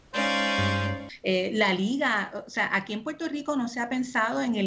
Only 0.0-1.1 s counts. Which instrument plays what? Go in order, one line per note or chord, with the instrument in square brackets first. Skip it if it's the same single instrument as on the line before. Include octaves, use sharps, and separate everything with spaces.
[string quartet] G#3 D5 F5 [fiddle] C#4 D#4 [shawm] C5
[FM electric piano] G2